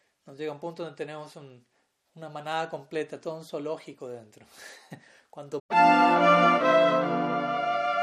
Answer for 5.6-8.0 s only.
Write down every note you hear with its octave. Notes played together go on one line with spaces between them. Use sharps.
F3 B3 D4 F5 A5
D5 F5
D3 F3 B3 C5 E5
D5 F5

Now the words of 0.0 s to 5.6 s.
Nos llega un punto donde tenemos un, una manada completa, todo un zoológico dentro, cuanto